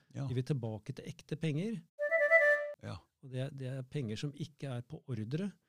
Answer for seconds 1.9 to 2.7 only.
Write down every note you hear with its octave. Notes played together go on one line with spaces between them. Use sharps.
D5
E5
D5
E5
D5